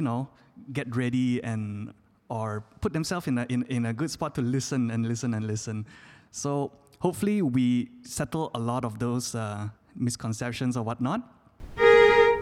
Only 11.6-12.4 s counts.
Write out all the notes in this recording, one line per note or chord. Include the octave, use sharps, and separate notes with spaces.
G#4 A#4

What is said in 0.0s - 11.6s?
know, get ready and or put themselves in a in, in a good spot to listen and listen and listen. So hopefully we settle a lot of those uh, misconceptions or whatnot,